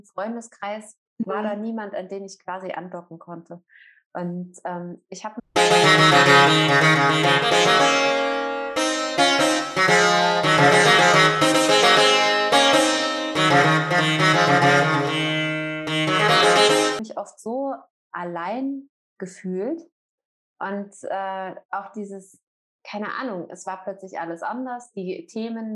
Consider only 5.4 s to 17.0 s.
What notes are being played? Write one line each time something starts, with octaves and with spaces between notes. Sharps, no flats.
F3 G#3
F3 G#3
D#3 F#3
D#3 F#3
C#3 F3
C#3 F3
D#3
C#3
D#3
C#3
D#3
C#3 F3
A#3
F3 G#3
F#3 A#3
A#3 C#4
C4 D#4
C#4 F4
C4 D#4
F#3
F3 G#3
D#3 F#3
C#3 F3
F3 G#3
F#3 A#3
F3 G#3
D#3 F#3
C4 D#4
C4 D#4
G#3 C4
F#3 A#3
G#3 C4
A#3 C#4
C4 D#4
D#3 F#3
C#3 F3
D#3
F3
D#3
D#3 F#3
F3 G#3
C#3 F3
C#3 F3
D#3
C#3
D#3
D#3
D#3 F#3
G#3
F#3 A#3
F3 G#3
G#3 C4
C4 D#4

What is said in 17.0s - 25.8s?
mich oft so allein gefühlt und äh, auch dieses, keine Ahnung, es war plötzlich alles anders. Die Themen